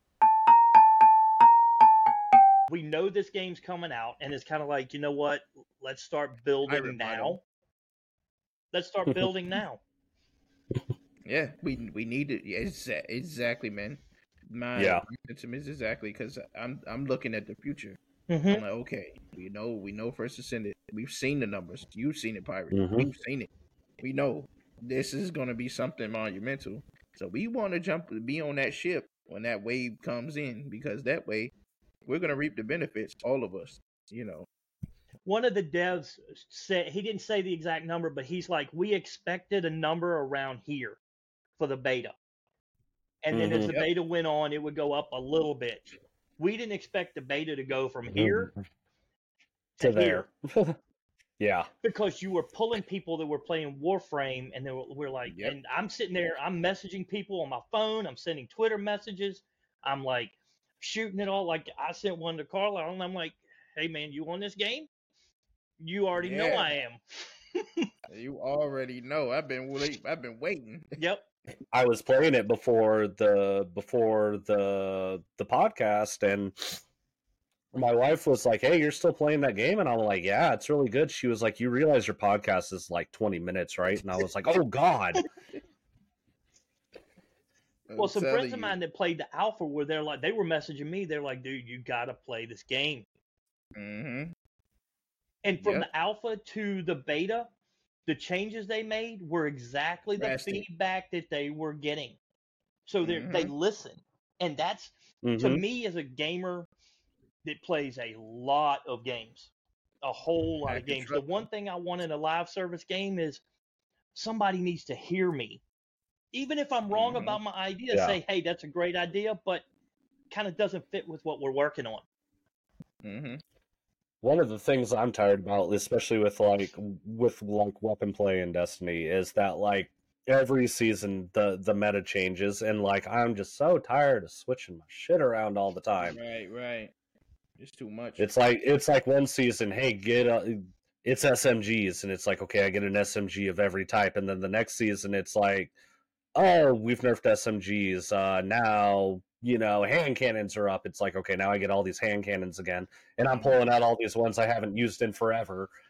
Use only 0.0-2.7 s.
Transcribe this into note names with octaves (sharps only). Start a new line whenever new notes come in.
A5
A#5
A5
A5
A#5
A5
G#5
G5